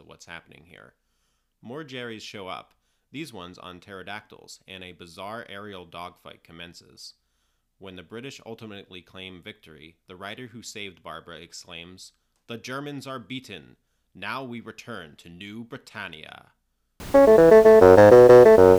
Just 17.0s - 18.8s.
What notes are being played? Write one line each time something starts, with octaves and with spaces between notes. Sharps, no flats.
C#4
A3
E3
A3
A3
F#2
G#2
B2
B2
A3
F#2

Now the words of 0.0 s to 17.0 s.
what's happening here. More Jerrys show up, these ones on pterodactyls, and a bizarre aerial dogfight commences. When the British ultimately claim victory, the writer who saved Barbara exclaims, The Germans are beaten! Now we return to New Britannia!